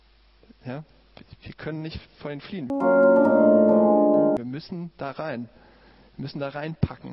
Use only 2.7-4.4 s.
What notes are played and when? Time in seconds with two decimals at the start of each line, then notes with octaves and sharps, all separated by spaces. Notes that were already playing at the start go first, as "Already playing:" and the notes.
Already playing: C#4
2.80 F#3 A#3 F4
3.03 F4
3.16 D4
3.24 A2 D#4
3.68 F3 G#3 D4
4.14 D#3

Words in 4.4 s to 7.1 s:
Wir müssen da rein. Wir müssen da reinpacken.